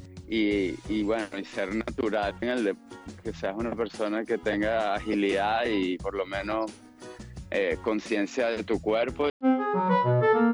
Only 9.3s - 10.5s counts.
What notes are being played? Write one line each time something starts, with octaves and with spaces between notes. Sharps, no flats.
C4
G#4
F#3
B4
B2
A4
A#3